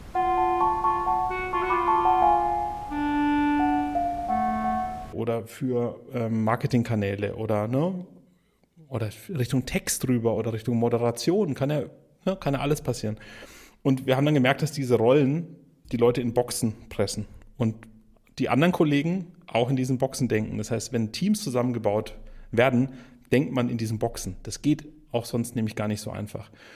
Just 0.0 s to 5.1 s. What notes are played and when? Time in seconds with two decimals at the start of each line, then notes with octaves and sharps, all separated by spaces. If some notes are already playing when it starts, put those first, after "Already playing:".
0.15 F4 F#5
0.37 F#5 A5
0.61 A5 C#6
0.84 F4 A5 C#6
1.06 F#5 A5
1.30 F#4
1.52 F4 A5 C#6
1.63 F#4
1.69 F4 B5 D6
1.88 A5 C#6
2.05 F#5 A5
2.22 F5 G#5
2.91 D4
3.59 F#5
3.95 F5
4.29 A3 F#5
4.64 F#5